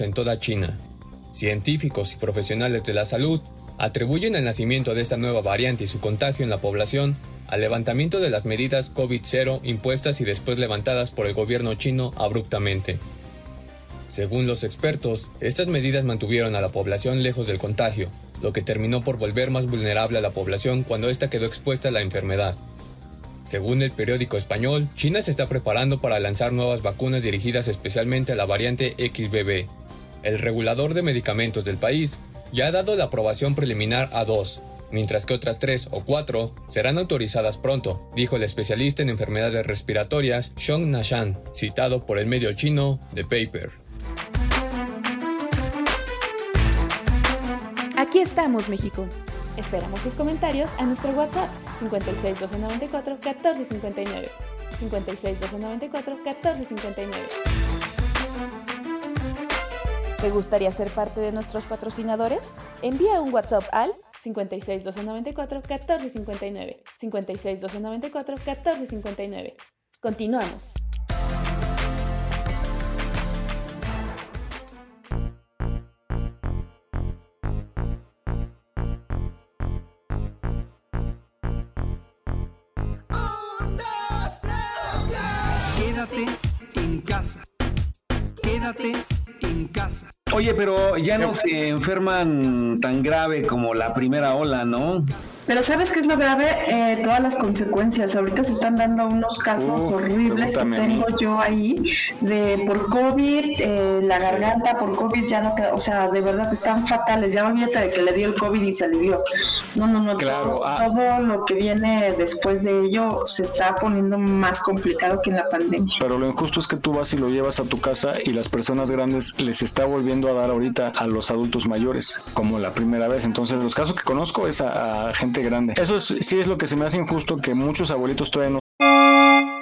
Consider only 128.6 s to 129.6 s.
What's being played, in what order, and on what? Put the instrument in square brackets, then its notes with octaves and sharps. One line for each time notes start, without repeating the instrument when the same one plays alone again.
[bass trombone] C#4 [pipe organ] F5 G#5 D6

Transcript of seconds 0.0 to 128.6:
en toda China. Científicos y profesionales de la salud atribuyen el nacimiento de esta nueva variante y su contagio en la población al levantamiento de las medidas COVID-0 impuestas y después levantadas por el gobierno chino abruptamente. Según los expertos, estas medidas mantuvieron a la población lejos del contagio, lo que terminó por volver más vulnerable a la población cuando ésta quedó expuesta a la enfermedad. Según el periódico español, China se está preparando para lanzar nuevas vacunas dirigidas especialmente a la variante XBB. El regulador de medicamentos del país ya ha dado la aprobación preliminar a dos, mientras que otras tres o cuatro serán autorizadas pronto, dijo el especialista en enfermedades respiratorias Xiong Nashan, citado por el medio chino The Paper. Aquí estamos, México. Esperamos tus comentarios a nuestro WhatsApp 56 294 1459. 56 294 1459. ¿Te gustaría ser parte de nuestros patrocinadores? Envía un WhatsApp al 56 294 1459. 56 294 1459. Continuamos. Oye, pero ya no se enferman tan grave como la primera ola, ¿no? Pero ¿sabes qué es lo grave? Eh, todas las consecuencias. Ahorita se están dando unos casos horribles que tengo yo ahí de por COVID, eh, la garganta por COVID ya no queda, o sea, de verdad están fatales. Ya olvídate de que le dio el COVID y se alivió. No, no, no. Claro, todo, ah. todo lo que viene después de ello se está poniendo más complicado que en la pandemia. Pero lo injusto es que tú vas y lo llevas a tu casa y las personas grandes les está volviendo a dar ahorita a los adultos mayores, como la primera vez. Entonces, los casos que conozco es a, a gente grande. Eso es, sí es lo que se me hace injusto, que muchos abuelitos todavía no